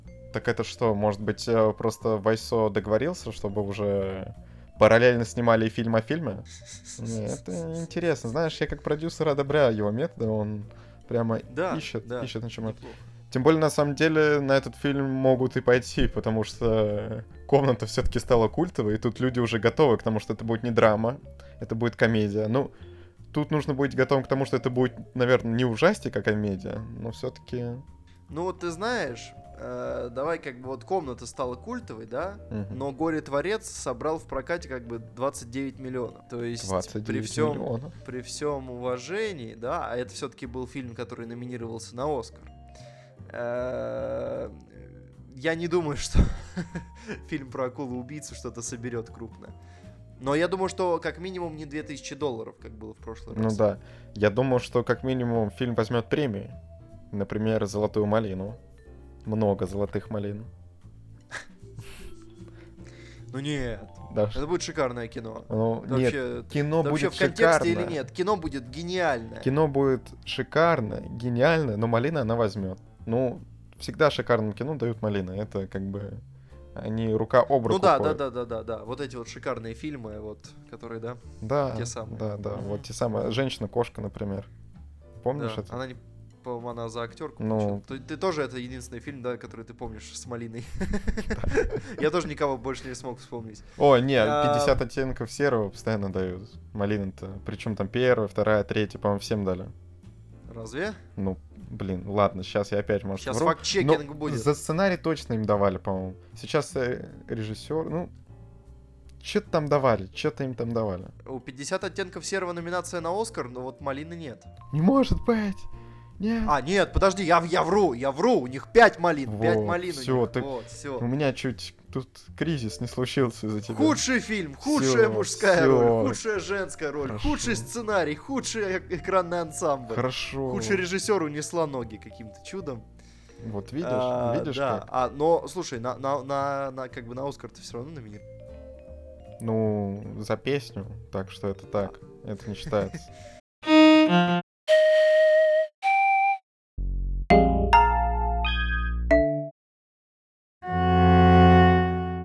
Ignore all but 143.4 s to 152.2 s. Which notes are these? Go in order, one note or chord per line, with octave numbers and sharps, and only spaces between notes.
D#4
F3
D#5
G5
F#1
A#1 F2 G3 G#3 F5
G#4 F5 A5 A#5
D#6 G6 G#6
D3 E5
F2 F#4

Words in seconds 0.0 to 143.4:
Так это что, может быть, э, просто Вайсо договорился, чтобы уже параллельно снимали фильм о фильме? Не, это интересно. Знаешь, я как продюсер одобряю его методы, он прямо Да, ищет, да. ищет на чем это. Тем более, на самом деле, на этот фильм могут и пойти, потому что комната все-таки стала культовой, и тут люди уже готовы к тому, что это будет не драма, это будет комедия. Ну, тут нужно быть готовым к тому, что это будет, наверное, не ужастик, а комедия, но все-таки... Ну вот ты знаешь, э, давай как бы вот комната стала культовой, да, Мгм. но Горе-творец собрал в прокате как бы 29 миллионов. То есть 29 при всем миллионов. при всем уважении, да, а это все-таки был фильм, который номинировался на Оскар. Э, Я не думаю, что фильм про акулу-убийцу что-то соберет крупно. Но я думаю, что как минимум не 2000 долларов, как было в прошлый Ну раз. да. Я думал, что как минимум фильм возьмет премии. Например, «Золотую малину». Много золотых малин. Ну нет, Да, это будет шикарное кино. ну, Это нет, вообще, кино да вообще будет в контексте или нет? Кино будет гениальное. Кино будет шикарно, гениально, но малина она возьмет. Ну, всегда шикарным кино дают малины. Это как бы они рука об руку Ну да, да, ходят. да, да, да, да. Вот эти вот шикарные фильмы, вот, которые, да. Да, те самые. да, да. Вот те самые. Женщина-кошка, например. Помнишь да. это? Она не, по-моему, она за актерку. Ну. Ты, ты тоже это единственный фильм, да, который ты помнишь с Малиной. Я тоже никого больше не смог вспомнить. О, нет, А, 50 оттенков серого постоянно дают. Малины-то. Причем там первая, вторая, третья, по-моему, всем дали. Разве? Ну, блин, ладно, сейчас я опять, может, Сейчас вру. факт-чекинг Но будет. За сценарий точно им давали, по-моему. Сейчас э, режиссер, ну, что-то там давали, что-то им там давали. У 50 оттенков серого номинация на Оскар, но вот Малины нет. Не может быть! Нет! А, нет, подожди, я, я вру, я вру, у них 5 малин, 5 Вот, малин у всё, них. ты- Вот, все. У меня чуть тут кризис не случился из-за тебя. Худший фильм, худшая Всё, мужская всё. роль, худшая женская роль, Хорошо. худший сценарий, худший э- экранный ансамбль. Хорошо. Худший режиссер унесла ноги каким-то чудом. Вот видишь, А, видишь да. как? А, но, слушай, на, на, на, на- как бы на Оскар ты все равно номинирован. Ну, за песню, так что это так, это не считается.